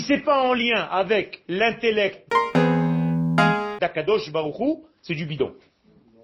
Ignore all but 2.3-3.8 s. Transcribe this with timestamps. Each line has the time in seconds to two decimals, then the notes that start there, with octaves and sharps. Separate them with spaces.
2.31 A#4 C6
2.55 E2 B3 C4 G#4
3.38 G#3 G#4 F5